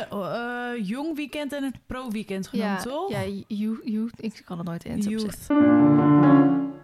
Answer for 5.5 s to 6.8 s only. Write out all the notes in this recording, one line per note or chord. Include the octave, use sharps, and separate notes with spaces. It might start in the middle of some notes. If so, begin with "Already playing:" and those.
Already playing: D4
A#2
D3
D3
F3
C#4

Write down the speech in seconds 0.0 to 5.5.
eh, eh, jong weekend en het pro weekend genoemd, ja, toch? Ja, youth, youth, ik kan het nooit in Youth.